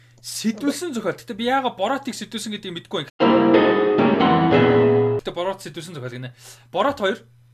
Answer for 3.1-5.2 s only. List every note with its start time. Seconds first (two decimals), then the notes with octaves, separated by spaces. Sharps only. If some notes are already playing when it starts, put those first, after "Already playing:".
3.20 G3 A#3 E4 C5 F5
3.54 D#4 F#4 G#4 A4 C5 D#5
3.98 G3 A3 A#3 C#4
4.20 F2 E3 F#5 C6
4.51 A#2 B3 G#4 D#5 E5